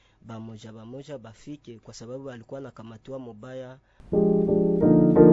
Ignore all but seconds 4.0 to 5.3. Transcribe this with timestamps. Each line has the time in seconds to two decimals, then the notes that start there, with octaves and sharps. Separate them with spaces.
4.12 F3 G#3 D4 G4
4.47 F3 G#3 D4 G4
4.81 D3 F3 A#3 D#4 A#4
5.15 D3 F3 A#3 D#4 A#4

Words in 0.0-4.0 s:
bamoja bamoja bafike, kwa sababu alikuwa nakamatiwa mubaya